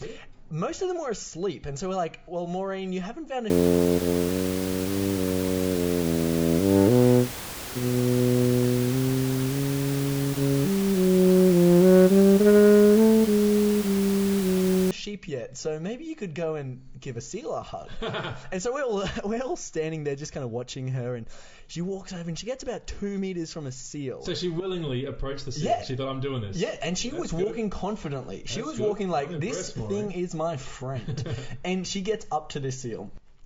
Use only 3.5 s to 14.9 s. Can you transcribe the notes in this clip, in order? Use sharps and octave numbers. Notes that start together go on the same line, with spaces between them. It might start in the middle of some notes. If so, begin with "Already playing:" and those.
Already playing: F2
F2
F#2
G2
F#2
F2
E2
G2
B2
B2
C3
C#3
C#3
G3
F#3
F3
F#3
G3
G#3
A3
G#3
G3
F#3